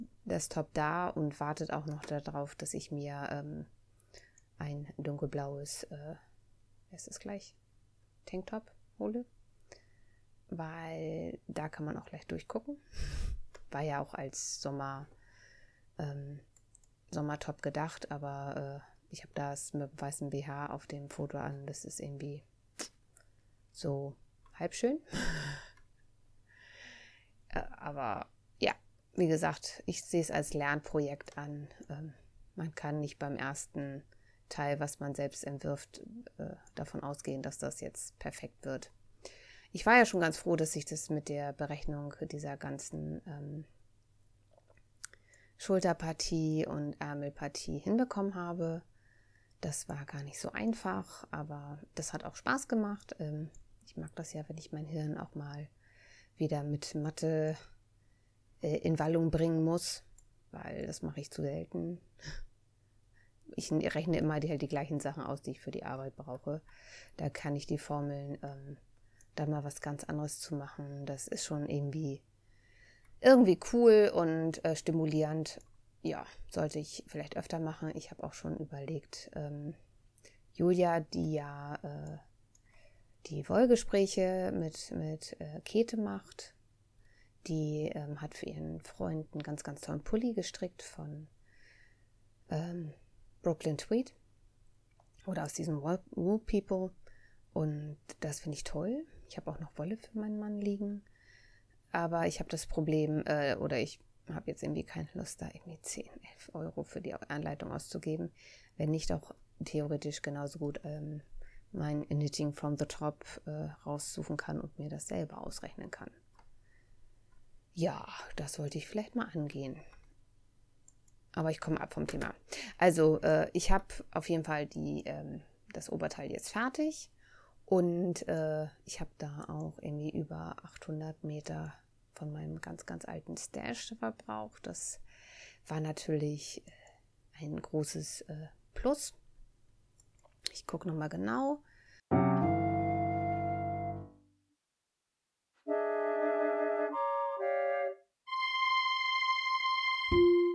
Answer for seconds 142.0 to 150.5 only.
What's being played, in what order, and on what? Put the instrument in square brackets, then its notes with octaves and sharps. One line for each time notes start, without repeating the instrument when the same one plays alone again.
[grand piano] C3 F#3 C#4 [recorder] F#5
[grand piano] G1 E3 [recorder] F5
[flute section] D4 G#4 D#5 E5
C#5 A#5 C6 D6
G4 C#5 D5 F5
[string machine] C6
[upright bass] F4